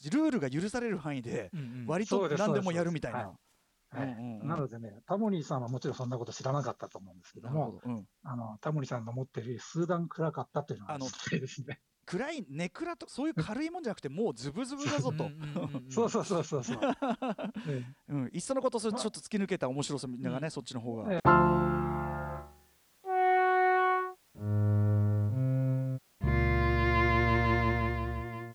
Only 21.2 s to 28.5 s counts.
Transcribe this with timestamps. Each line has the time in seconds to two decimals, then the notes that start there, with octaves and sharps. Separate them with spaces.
21.25 D2 F3 A5 C6 E6 F6
23.06 F#4
24.38 G#2
25.34 C3
26.24 C#2 A#2 F4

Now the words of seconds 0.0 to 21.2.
ルールが許される範囲でうんうん割と何でもやるみたいな。はいうんうんうんなのでね、タモリさんはもちろんそんなこと知らなかったと思うんですけども、なるほど。うん。あのタモリさんの持ってる数段暗かったというのはあの実際ですね。暗いネクラとそういう軽いもんじゃなくてもうズブズブだぞと。うんうんうんうんそうそうそうそうそう。えうん。いっそのことそれちょっと突き抜けた面白さみんながねうそっちの方えが。